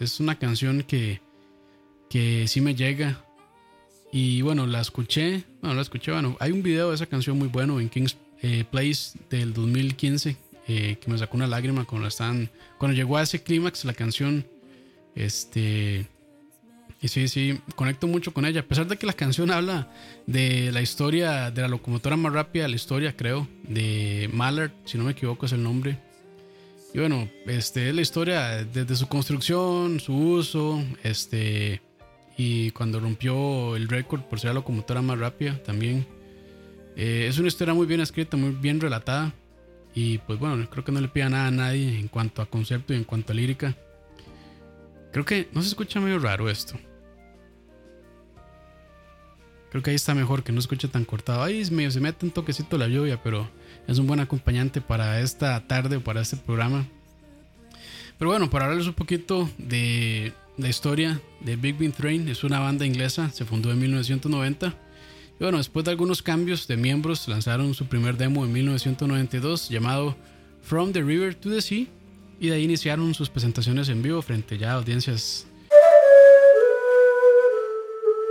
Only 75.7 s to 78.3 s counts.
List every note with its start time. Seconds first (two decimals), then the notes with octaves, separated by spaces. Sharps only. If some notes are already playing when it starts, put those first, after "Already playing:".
75.71 D5
75.81 E5
75.91 D5
76.01 C#5
76.54 A4
76.61 B4
77.50 A4
78.05 G#4
78.09 A4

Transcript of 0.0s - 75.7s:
es una canción que, que sí me llega. Y bueno, la escuché. Bueno, la escuché. Bueno, hay un video de esa canción muy bueno en King's eh, Place del 2015 eh, que me sacó una lágrima cuando, están, cuando llegó a ese clímax la canción. Este y sí, sí, conecto mucho con ella. A pesar de que la canción habla de la historia de la locomotora más rápida de la historia, creo, de Mallard, si no me equivoco es el nombre. Y bueno, este es la historia desde su construcción, su uso, este y cuando rompió el récord por ser la locomotora más rápida también. Eh, es una historia muy bien escrita, muy bien relatada. Y pues bueno, creo que no le pida nada a nadie en cuanto a concepto y en cuanto a lírica. Creo que no se escucha medio raro esto. Creo que ahí está mejor, que no escuche tan cortado. Ahí medio se mete un toquecito la lluvia, pero es un buen acompañante para esta tarde o para este programa. Pero bueno, para hablarles un poquito de la historia de Big Bean Train, es una banda inglesa, se fundó en 1990. Y bueno, después de algunos cambios de miembros, lanzaron su primer demo en 1992 llamado From the River to the Sea. Y de ahí iniciaron sus presentaciones en vivo frente ya a audiencias